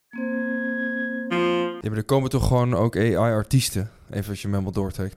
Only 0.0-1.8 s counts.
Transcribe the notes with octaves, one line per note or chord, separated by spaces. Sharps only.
A#3 C4 C5 G#6
F3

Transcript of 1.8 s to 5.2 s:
Ja, maar er komen toch gewoon ook AI-artiesten. Even als je hem helemaal doortrekt.